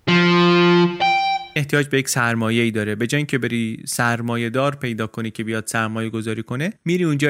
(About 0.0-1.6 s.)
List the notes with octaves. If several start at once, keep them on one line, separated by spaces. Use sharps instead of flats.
F3
G5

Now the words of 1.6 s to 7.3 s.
احتیاج به یک سرمایه ای داره. به جای که بری سرمایه دار پیدا کنی که بیاد سرمایه گذاری کنه میری اونجا